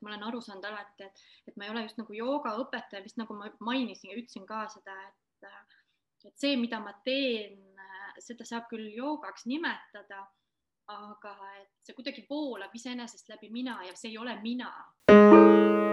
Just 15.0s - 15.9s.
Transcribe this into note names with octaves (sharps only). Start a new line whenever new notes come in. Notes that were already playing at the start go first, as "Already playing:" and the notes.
G#3
E4 A4 C#5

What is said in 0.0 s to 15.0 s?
ma olen aru saanud alati, et, et ma ei ole just nagu joogaõpetaja, vist nagu ma mainisin ja ütlesin ka seda, et et see, mida ma teen, seda saab küll joogaks nimetada, aga et see kuidagi voolab iseenesest läbi mina ja see ei ole mina